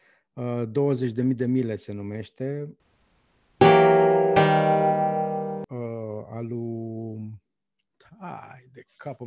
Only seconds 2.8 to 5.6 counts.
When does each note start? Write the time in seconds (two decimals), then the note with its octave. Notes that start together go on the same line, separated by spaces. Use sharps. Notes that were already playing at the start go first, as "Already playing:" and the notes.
3.61 E3 F#3 A#3 G4
4.36 D#3 G3